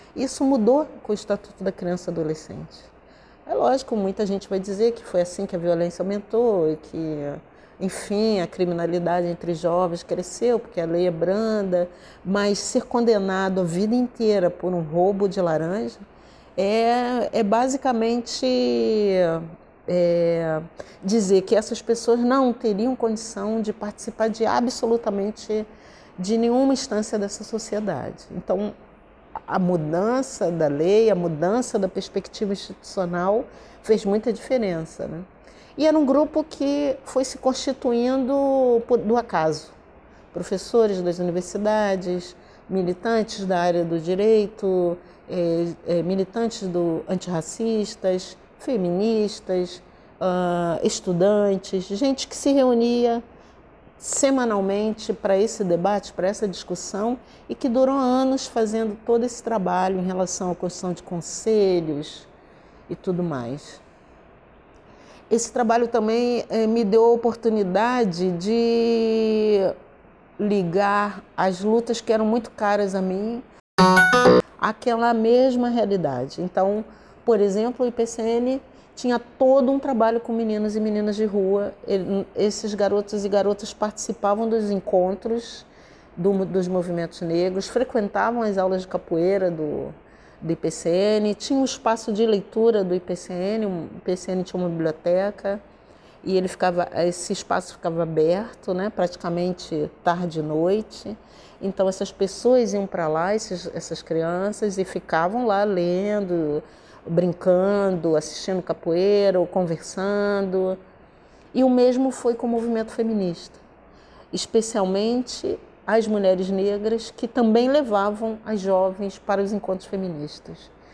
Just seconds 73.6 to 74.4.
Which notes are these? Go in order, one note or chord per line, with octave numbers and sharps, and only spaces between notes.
F#3
F#5
B3
B1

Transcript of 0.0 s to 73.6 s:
Isso mudou com o Estatuto da Criança e Adolescente. É lógico, muita gente vai dizer que foi assim que a violência aumentou e que enfim, a criminalidade entre jovens cresceu porque a lei é branda, mas ser condenado a vida inteira por um roubo de laranja é, é basicamente é, dizer que essas pessoas não teriam condição de participar de absolutamente de nenhuma instância dessa sociedade. Então, a mudança da lei, a mudança da perspectiva institucional fez muita diferença. Né? E era um grupo que foi se constituindo do acaso. Professores das universidades, militantes da área do direito, é, é, militantes do antirracistas, feministas, uh, estudantes, gente que se reunia semanalmente para esse debate, para essa discussão e que durou anos fazendo todo esse trabalho em relação à construção de conselhos e tudo mais esse trabalho também eh, me deu a oportunidade de ligar as lutas que eram muito caras a mim